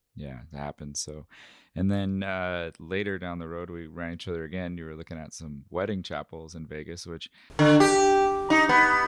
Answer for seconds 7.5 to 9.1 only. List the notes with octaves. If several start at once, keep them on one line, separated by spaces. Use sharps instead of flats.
D3
G4
D#4
B3